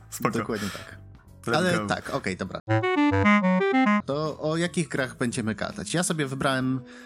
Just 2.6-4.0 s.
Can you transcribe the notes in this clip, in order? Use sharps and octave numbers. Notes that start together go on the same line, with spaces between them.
A2
F#4
D4
G2
G#3
F#3
G4
C4
G#3